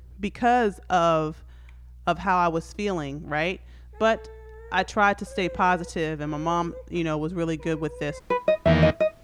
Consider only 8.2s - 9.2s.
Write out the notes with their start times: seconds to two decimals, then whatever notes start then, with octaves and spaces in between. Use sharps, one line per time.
8.30 B4
8.48 D#5
8.66 E2 D#3 A#3 E5
8.83 D#5
9.00 D#5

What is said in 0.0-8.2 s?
because of of how I was feeling, right? But I tried to stay positive, and my mom, you know, was really good with this,